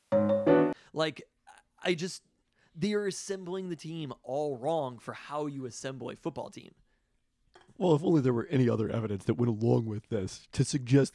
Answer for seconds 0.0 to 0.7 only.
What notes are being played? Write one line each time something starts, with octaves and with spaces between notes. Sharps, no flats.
G#2 C#5
C#5
E3 B3 D4 F#4 C#5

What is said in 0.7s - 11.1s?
Like, I just, they are assembling the team all wrong for how you assemble a football team. Well, if only there were any other evidence that went along with this to suggest